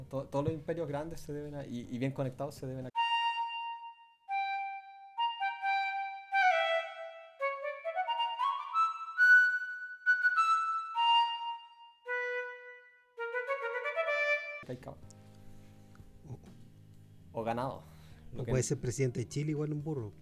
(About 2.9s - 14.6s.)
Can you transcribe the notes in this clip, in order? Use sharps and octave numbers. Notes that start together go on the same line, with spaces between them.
A#5
G5
A#5
G5
G5
G5
F#5
E5
C#5
D5
E5
F#5
A#5
A#5
B5
C#6
D6
E6
F#6
F#6
F#6
E6
A#5
B4
A#4
B4
C#5
A#4
B4
D5
E5
D5